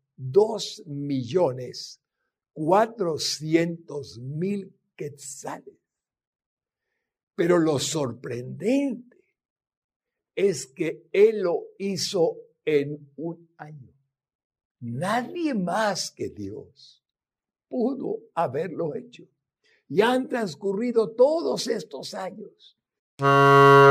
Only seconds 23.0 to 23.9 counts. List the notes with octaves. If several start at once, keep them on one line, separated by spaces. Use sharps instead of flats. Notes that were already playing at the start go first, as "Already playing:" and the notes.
C#3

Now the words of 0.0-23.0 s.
dos millones cuatrocientos mil quetzales. Pero lo sorprendente es que Él lo hizo en un año. Nadie más que Dios pudo haberlo hecho. Y han transcurrido todos estos años